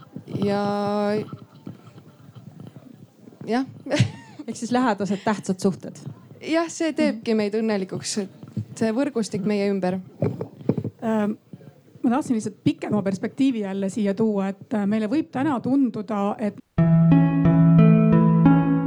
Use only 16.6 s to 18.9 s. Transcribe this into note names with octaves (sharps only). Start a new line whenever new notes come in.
E3
C#4
E3
A3
E3
C#4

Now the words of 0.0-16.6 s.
ja jah ehk siis lähedased tähtsad suhted. jah, see teebki meid õnnelikuks, see võrgustik meie ümber ähm ma tahtsin lihtsalt pikema perspektiivi jälle siia tuua, et äh, meile võib täna tunduda, et